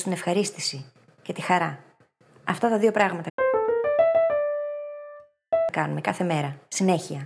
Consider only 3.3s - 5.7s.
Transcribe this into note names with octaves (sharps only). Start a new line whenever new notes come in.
C5
A4
A#4
D5
E5
E5
D5
E5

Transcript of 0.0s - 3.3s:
την ευχαρίστηση και τη χαρά. Αυτά τα δύο πράγματα